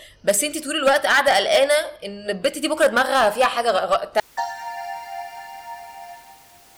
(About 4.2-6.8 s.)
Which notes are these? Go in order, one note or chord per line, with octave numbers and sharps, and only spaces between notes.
F5 G5 A#5 A6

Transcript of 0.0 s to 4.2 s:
بس انت طول الوقت قاعدة قلقانة ان البنت دي بكرة دماغها فيها حاجة غ-